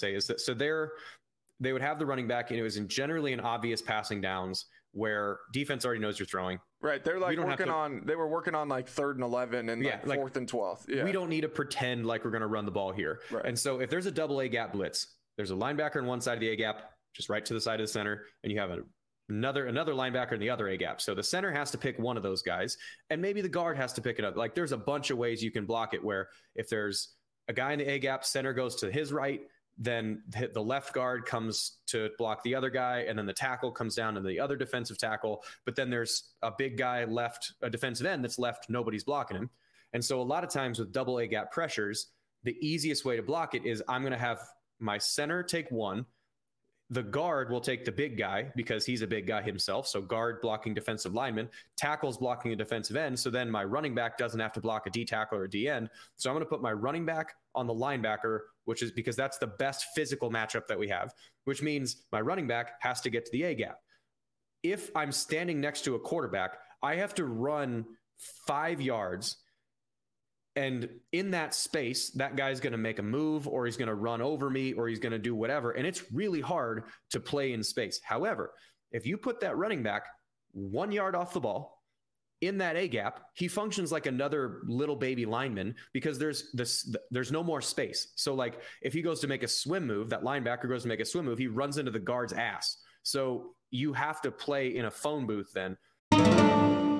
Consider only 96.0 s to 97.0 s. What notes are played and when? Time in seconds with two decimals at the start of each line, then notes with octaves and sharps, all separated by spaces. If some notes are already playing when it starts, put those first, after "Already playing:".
96.12 D#4
96.18 E3
96.25 A3
96.31 F3
96.38 D4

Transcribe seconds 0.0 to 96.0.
say is that so they're they would have the running back, and it was in generally an obvious passing downs where defense already knows you're throwing. Right. They're like working to, on they were working on like third and eleven and yeah, like fourth and twelfth. Yeah. We don't need to pretend like we're gonna run the ball here. Right. And so if there's a double A gap blitz, there's a linebacker on one side of the A gap, just right to the side of the center, and you have a another another linebacker in the other A gap. So the center has to pick one of those guys, and maybe the guard has to pick it up. Like there's a bunch of ways you can block it. Where if there's a guy in the A gap, center goes to his right, then the left guard comes to block the other guy, and then the tackle comes down to the other defensive tackle. But then there's a big guy left, a defensive end that's left, nobody's blocking him. And so a lot of times with double A gap pressures, the easiest way to block it is I'm going to have my center take one, the guard will take the big guy because he's a big guy himself. So guard blocking defensive lineman, tackles blocking a defensive end. So then my running back doesn't have to block a D tackle or a D end. So I'm going to put my running back on the linebacker, which is because that's the best physical matchup that we have, which means my running back has to get to the A gap. If I'm standing next to a quarterback, I have to run five yards and in that space, that guy's going to make a move or he's going to run over me or he's going to do whatever. And it's really hard to play in space. However, if you put that running back one yard off the ball in that A gap, he functions like another little baby lineman because there's this there's no more space. So like if he goes to make a swim move, that linebacker goes to make a swim move, he runs into the guard's ass. So you have to play in a phone booth then.